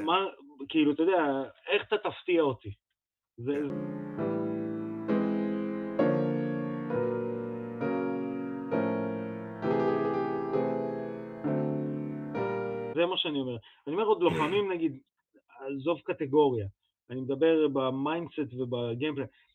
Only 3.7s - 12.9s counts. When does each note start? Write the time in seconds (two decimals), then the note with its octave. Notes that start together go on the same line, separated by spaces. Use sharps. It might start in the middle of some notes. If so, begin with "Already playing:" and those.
Already playing: D3 F3 G#3 C#4
4.17 A2 E3 G3
5.08 E3 G#3 C4 C5
5.99 D3 F3 A#3 C#5
6.90 A#2 F#3 A#3 B4
7.81 C#3 F#3 A#3 C#4 A#4
8.71 A2 F3 A3 C#4 A#4
9.62 C3 E3 A3 G4
9.71 G#4
9.80 G4
9.88 G#4
9.96 G4
10.05 G#4
10.14 G4
10.53 C3 E3 A3 C4 G#4
11.44 D3 F#3 A3 C4
12.34 A#2 G3 A#3 A#4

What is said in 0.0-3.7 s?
מה, כאילו, אתה יודע, איך אתה תפתיע אותי? זה, כן.